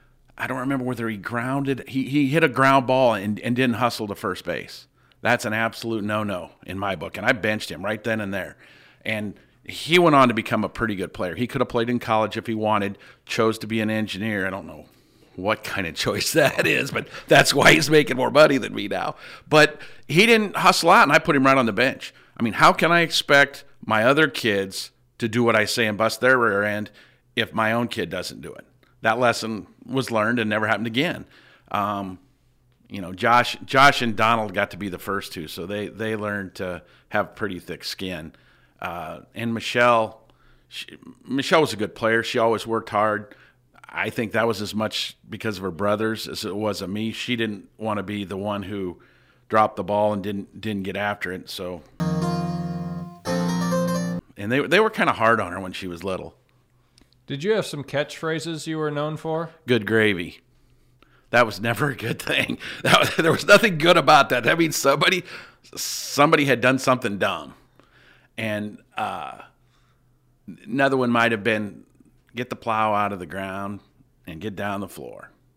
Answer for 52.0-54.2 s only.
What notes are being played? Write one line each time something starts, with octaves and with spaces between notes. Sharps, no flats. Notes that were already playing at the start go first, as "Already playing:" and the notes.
Already playing: F2 D#3 A#3
F4
A#1 A#2 F3 C4 A4
A#4
D5
C5
C5
D5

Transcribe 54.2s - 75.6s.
and they they were kind of hard on her when she was little. Did you have some catchphrases you were known for? Good gravy. That was never a good thing. Was, there was nothing good about that. That means somebody somebody had done something dumb. And uh, another one might have been get the plow out of the ground and get down the floor.